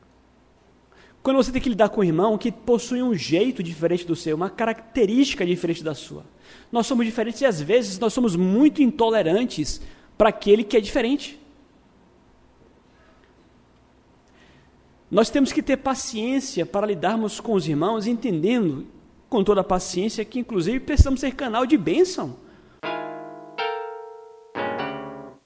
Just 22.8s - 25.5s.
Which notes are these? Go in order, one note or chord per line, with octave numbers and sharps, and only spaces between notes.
D#3 G#3 E4 F4 F5 G#5
A4 A#4 F5 G5 A5
G2 A#2 C#3 G#3 C#4
D2 C#3 G4 F#5